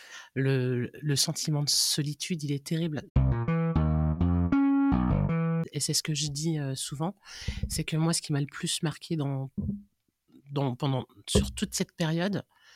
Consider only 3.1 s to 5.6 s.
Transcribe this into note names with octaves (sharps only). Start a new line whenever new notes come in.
C2
A#2
E3
D#2
F2
C#4
B1
G1
E3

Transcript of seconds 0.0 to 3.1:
Le, le sentiment de solitude, il est terrible.